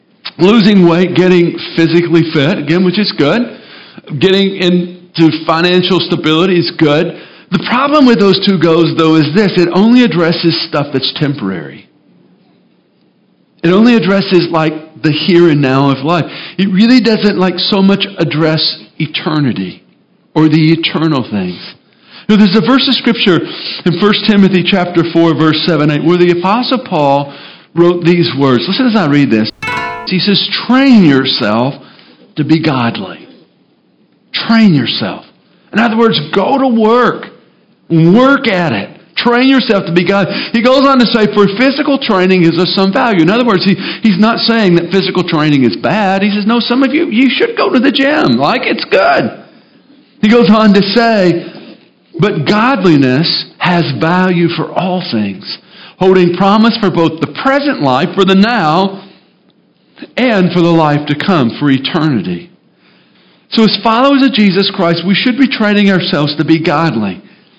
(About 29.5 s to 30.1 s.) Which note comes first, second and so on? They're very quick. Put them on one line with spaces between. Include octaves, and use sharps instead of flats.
A4 B4 A3 F4